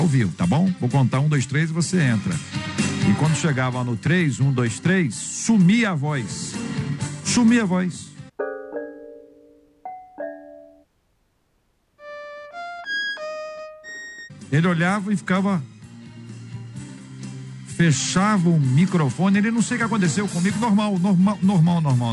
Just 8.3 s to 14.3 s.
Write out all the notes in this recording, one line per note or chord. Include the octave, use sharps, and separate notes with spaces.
C#4 G#4 A4 C5 D5
D4 A#4 D5
F#5
D4 D5 E5
D5
F5
G#6
D#5
A#6